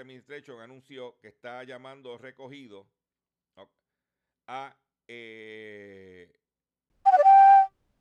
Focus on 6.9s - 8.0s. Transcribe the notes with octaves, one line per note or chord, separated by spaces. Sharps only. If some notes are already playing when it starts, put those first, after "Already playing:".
G5
F#5
D5
G5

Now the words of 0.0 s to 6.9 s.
Administration anunció que está llamando recogidos a eh,